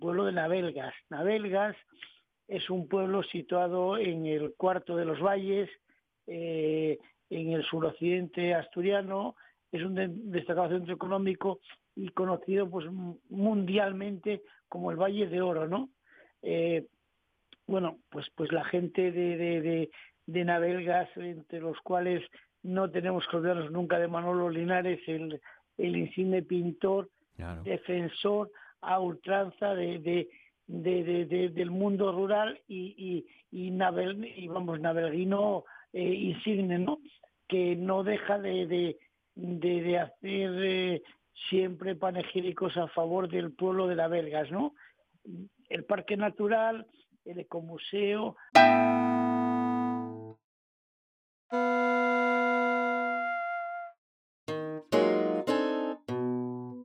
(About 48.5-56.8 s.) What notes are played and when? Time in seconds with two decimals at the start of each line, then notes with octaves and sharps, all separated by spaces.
48.55 A2 B3 E5 G5
51.53 B3 F5
54.48 D#3
54.92 F#3 G#3 A#3 D#4 F4 G#4
55.47 C4 D4 D#4 A4 G#5
56.08 B2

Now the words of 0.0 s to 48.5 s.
pueblo de Navelgas. Navelgas es un pueblo situado en el cuarto de los valles, eh, en el suroccidente asturiano, es un destacado centro económico y conocido pues mundialmente como el Valle de Oro, ¿no? Eh, bueno, pues pues la gente de, de, de, Navelgas, entre los cuales no tenemos que olvidarnos nunca de Manolo Linares, el, el insigne pintor, defensor a ultranza de, de, del mundo rural y, y, y, y vamos, navelguino eh, insigne, ¿no? Que no deja de, de, hacer eh, siempre panegíricos a favor del pueblo de Navelgas, ¿no? El parque natural, el ecomuseo,